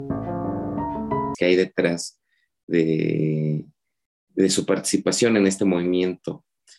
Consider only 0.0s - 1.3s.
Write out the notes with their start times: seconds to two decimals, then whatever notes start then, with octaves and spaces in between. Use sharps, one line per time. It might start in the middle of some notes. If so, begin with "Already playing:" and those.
Already playing: C#3
0.10 A1
0.27 F3
0.44 G2
0.61 D3
0.77 D2 A#5
0.95 A3
1.11 C#3 B5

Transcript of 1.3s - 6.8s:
que hay detrás de, de su participación en este movimiento.